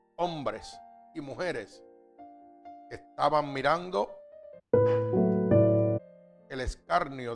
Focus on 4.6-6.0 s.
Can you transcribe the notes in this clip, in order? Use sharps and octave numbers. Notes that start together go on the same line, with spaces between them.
A2 B4
F#3 A3
A2 D5